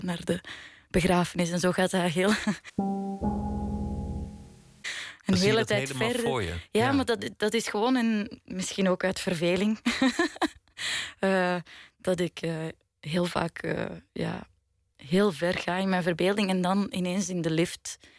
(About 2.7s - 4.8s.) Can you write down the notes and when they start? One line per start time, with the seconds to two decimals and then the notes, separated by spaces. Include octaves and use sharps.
2.78 G3
3.21 E1 C2 G#3